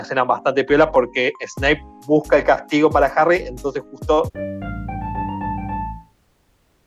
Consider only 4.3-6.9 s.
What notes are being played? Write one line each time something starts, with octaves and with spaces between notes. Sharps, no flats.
G2 D5
A1 F5
G2 G5
A5
G2 A5
A#5
A1 A5
G5
A1 A5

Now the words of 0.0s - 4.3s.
escena bastante piola porque Snape busca el castigo para Harry, entonces justo